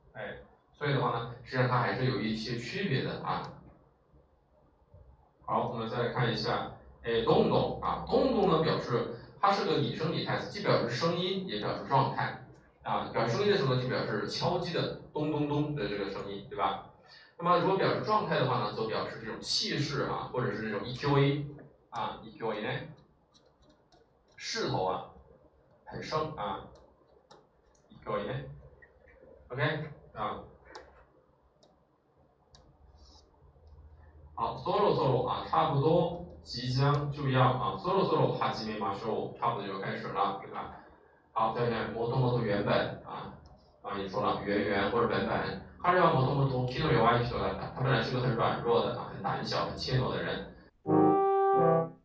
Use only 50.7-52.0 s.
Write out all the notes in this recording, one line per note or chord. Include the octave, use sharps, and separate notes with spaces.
G#2 D#3 F#3 G4
C2 C3 E3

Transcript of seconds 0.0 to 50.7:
哎，所以的话呢，实际上它还是有一些区别的啊。好，我们再来看一下，哎，咚咚啊，咚咚呢表示它是个拟声拟态词，既表示声音也表示状态啊。表示声音的时候呢，就表示敲击的咚咚咚的这个声音，对吧？那么如果表示状态的话呢，则表示这种气势啊，或者是这种 EQA 啊，EQA 呢。势头啊，很盛啊，各位，OK 啊，好，solo solo 啊，差不多即将就要啊，solo solo 哈基米马修差不多就要开始了，对吧？好，再看摩托摩托原本啊，啊也说了原原或者本本，他要摩托摩托 kino 有 i 说的，他本来是个很软弱的啊，很胆小、很怯懦的人。